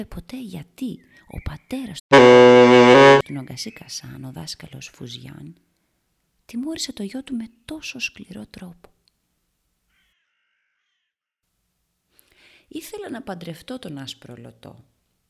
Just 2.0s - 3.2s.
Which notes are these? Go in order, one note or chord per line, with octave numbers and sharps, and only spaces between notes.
C#3
B2
C#3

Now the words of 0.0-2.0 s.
ποτέ γιατί ο πατέρας